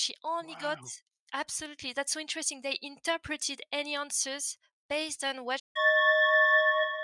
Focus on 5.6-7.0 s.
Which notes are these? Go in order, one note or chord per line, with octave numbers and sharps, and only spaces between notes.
D#5 C#6 A6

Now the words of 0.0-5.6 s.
she only wow. got absolutely that's so interesting. They interpreted any answers based on what